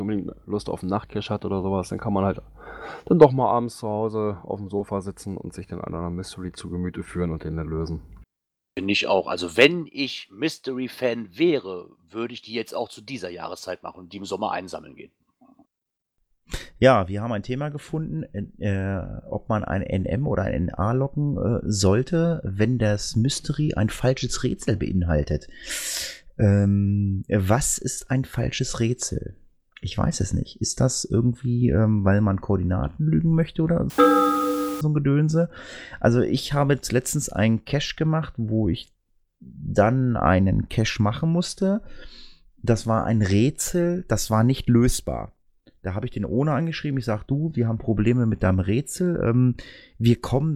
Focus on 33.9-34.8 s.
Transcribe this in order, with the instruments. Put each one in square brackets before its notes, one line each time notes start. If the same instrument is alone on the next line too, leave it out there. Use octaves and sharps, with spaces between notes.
[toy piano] D4 B4 D#6 E6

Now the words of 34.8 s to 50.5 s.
so ein Gedönse? Also ich habe jetzt letztens einen Cache gemacht, wo ich dann einen Cache machen musste. Das war ein Rätsel, das war nicht lösbar. Da habe ich den Owner angeschrieben. Ich sage, du, wir haben Probleme mit deinem Rätsel. Ähm, wir kommen